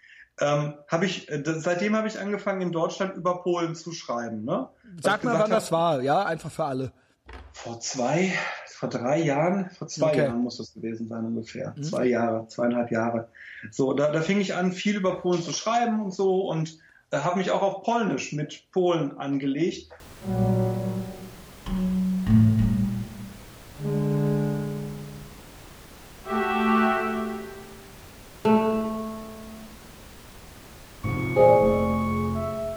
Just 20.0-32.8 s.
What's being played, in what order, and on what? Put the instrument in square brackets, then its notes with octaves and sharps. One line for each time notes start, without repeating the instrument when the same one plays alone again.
[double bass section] A#1 A#2 F#3 G3
[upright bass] F#3
A2 E3
A#2 G3
[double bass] D3 G#3
[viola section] A3 F#4 G4 E5 G5
[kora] A3
[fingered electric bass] G#2 C3 F3 [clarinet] C#6
[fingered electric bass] A#2 E3 [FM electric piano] G#4 [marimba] C5 D5 D#5
[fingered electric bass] F1 A3
[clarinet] E5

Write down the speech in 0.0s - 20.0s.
Ähm, habe ich, äh, seitdem habe ich angefangen, in Deutschland über Polen zu schreiben. Ne? Sag mal, wann das war, ja, einfach für alle. Vor zwei, vor drei Jahren, vor zwei Okay. Jahren muss das gewesen sein ungefähr. Zwei Jahre, zweieinhalb Jahre. So, da, da fing ich an, viel über Polen zu schreiben und so und äh, habe mich auch auf Polnisch mit Polen angelegt.